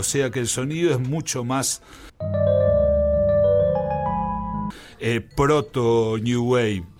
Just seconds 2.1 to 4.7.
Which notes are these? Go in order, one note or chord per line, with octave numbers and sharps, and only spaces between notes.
G2 D#3 G3 D#5
D5
C5
D5
D2 C3 F3 G#3
G1 G2 D#3 G3 D5
D5
B4
D#2 D3 F3 G#3 C5
G#5
G#5
G#1 G#2 F3 G#3 B5
D#3 G#3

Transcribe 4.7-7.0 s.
eh, proto New Wave